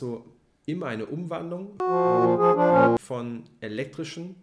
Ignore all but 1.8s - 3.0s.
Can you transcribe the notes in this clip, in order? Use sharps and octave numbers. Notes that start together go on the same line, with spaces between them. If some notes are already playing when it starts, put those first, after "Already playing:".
Already playing: F#4
F3
A#2
F3
F3 G#4
F3 D4
A#2 C#4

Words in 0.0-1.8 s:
du immer eine Umwandlung